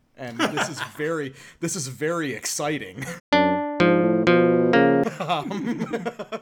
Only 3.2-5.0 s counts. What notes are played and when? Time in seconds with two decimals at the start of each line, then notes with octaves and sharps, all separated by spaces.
3.32 F#2 D4
3.80 G#2 F3
4.03 A2
4.27 B2 F3
4.73 C#3 A#3